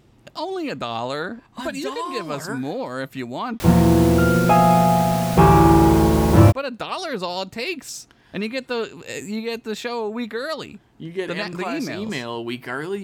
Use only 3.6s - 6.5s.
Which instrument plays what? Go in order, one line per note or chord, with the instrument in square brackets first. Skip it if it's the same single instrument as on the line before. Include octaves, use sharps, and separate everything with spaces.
[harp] E2 B2 F3 A#3
F6
E5 F5 G#5 D#6
A1 D2 G4 G#5 D6 E7
F2 G#2 C#3 D4 E4 D5